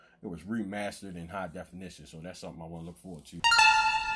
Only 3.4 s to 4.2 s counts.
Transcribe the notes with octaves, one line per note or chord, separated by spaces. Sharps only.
A#5
F6
A5